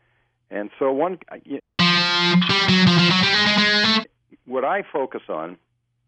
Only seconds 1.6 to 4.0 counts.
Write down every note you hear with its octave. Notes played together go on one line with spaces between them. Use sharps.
F3
G3
F#3
F3
F3
F#3
G3
G#3
G#3
G#3
A3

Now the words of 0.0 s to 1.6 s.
And so one